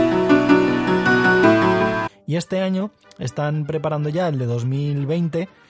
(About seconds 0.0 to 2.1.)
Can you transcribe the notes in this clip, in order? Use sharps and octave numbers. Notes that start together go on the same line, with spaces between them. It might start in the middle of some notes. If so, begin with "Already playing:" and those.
Already playing: B2 E4
F#3
B2 D4
F#3 D4
B2
F#3
B2 F#4
F#3 F#4
A2 E4
F#3
A2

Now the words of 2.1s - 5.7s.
y este año están preparando ya el de 2020